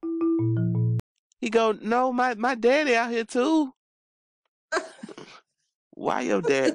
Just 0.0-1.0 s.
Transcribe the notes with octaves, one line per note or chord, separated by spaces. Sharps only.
E4
E4
A#2
F3
A#2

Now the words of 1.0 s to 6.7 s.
He go, no, my my daddy out here too. Why your dad?